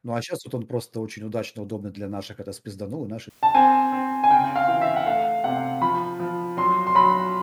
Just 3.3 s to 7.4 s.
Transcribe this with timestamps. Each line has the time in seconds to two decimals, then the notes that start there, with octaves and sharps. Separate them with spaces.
3.43 A5
3.55 C4 G#5
3.92 C4
4.24 G#5
4.30 C#3 G5
4.56 F5
4.68 E3
4.81 E5
4.96 F#5
5.06 A3 F5
5.44 C3 F#5
5.81 F3 B5
6.20 F3
6.57 F#3 C6
6.87 C6
6.95 F#3 B5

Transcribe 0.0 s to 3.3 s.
Ну а сейчас вот он просто очень удачно, удобно для наших это спизданул, и наши